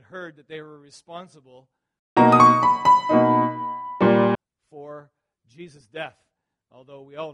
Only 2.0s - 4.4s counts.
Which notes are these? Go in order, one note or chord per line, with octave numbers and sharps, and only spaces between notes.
B2 A#3 D#4 A#5
D#6
C#6
B5
B5
B2 A#3 D#4
A#2 G3 A#3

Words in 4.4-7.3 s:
for Jesus' death. Although we all